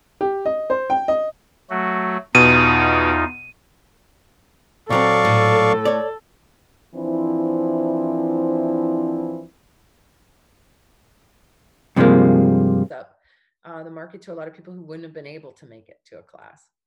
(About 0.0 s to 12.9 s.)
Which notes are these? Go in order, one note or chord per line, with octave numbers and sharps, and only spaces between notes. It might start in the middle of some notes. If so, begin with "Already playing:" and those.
G4
D#5
C5
G5
D#5
F#3 A3 F#4
E2 B2 D#4 F4 D#7
A#2 F#3 C4 A4 D5 F5 C#6
A2
C#5 D5
E3 F3 C4 D4 E4
G2 C3 F3 F#3 G#3 A#3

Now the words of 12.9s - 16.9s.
up uh, the market to a lot of people who wouldn't have been able to make it to a class.